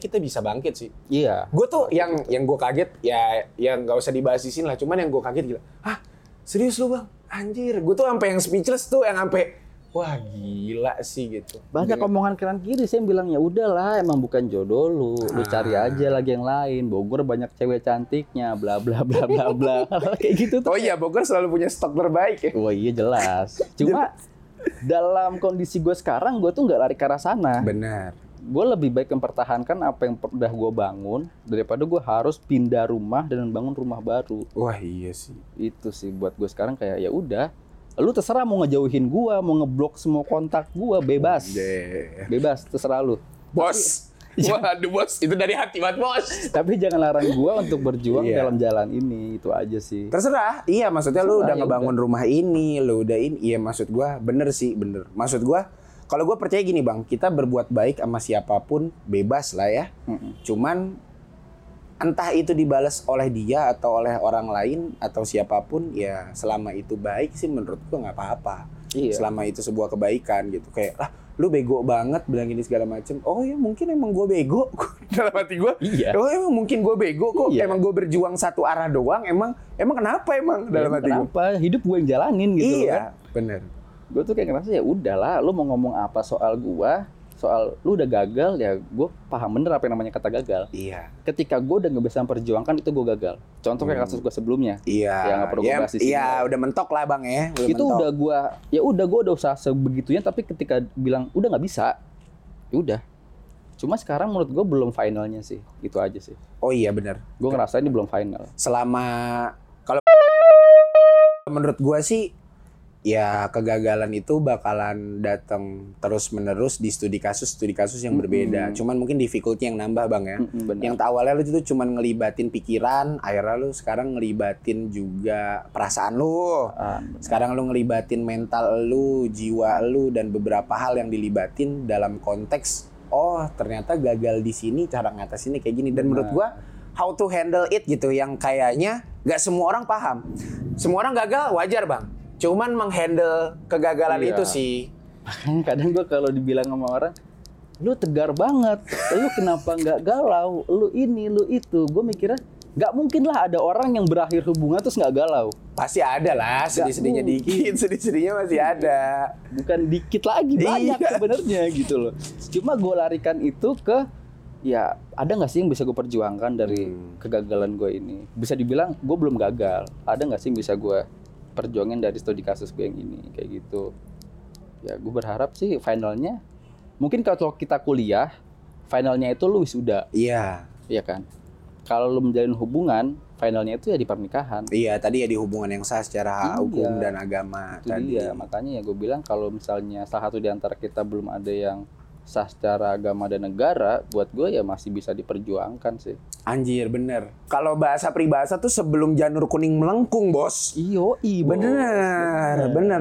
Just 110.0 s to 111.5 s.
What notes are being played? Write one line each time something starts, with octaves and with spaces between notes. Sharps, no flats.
E5
D#5
D5
D#5
E5
D#5
D#5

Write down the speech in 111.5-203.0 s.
menurut gua sih ya kegagalan itu bakalan datang terus menerus di studi kasus studi kasus yang berbeda. Cuman mungkin difficulty yang nambah bang ya. Mm-mm, benar. Yang awalnya lu itu cuman ngelibatin pikiran, akhirnya lu sekarang ngelibatin juga perasaan lu. Ah, Sekarang lu ngelibatin mental lu, jiwa lu dan beberapa hal yang dilibatin dalam konteks oh ternyata gagal di sini cara ngatasinnya kayak gini dan menurut gua how to handle it gitu yang kayaknya nggak semua orang paham. Semua orang gagal wajar, Bang. Cuman menghandle kegagalan Iya. itu sih. Makanya kadang gua kalau dibilang sama orang lu tegar banget. Lu kenapa nggak galau? Lu ini lu itu. Gue mikirnya nggak mungkin lah ada orang yang berakhir hubungan terus nggak galau. Pasti ada lah sedih-sedihnya dikit, sedih-sedihnya masih ada. bukan dikit lagi banyak Iya. sebenarnya gitu loh. Cuma gue larikan itu ke ya ada nggak sih yang bisa gue perjuangkan dari Hmm. kegagalan gue ini? Bisa dibilang gue belum gagal. Ada nggak sih yang bisa gue perjuangin dari studi kasus gue yang ini kayak gitu ya gue berharap sih finalnya mungkin kalau kita kuliah finalnya itu lu wisuda Iya. ya kan kalau lu menjalin hubungan finalnya itu ya di pernikahan Iya, tadi ya di hubungan yang sah secara Iya. hukum dan agama itu tadi. dia makanya ya gue bilang kalau misalnya salah satu di antara kita belum ada yang sah secara agama dan negara buat gue ya masih bisa diperjuangkan sih Anjir, bener. Kalau bahasa pribahasa tuh sebelum janur kuning melengkung, bos. iyo i Bener, bener.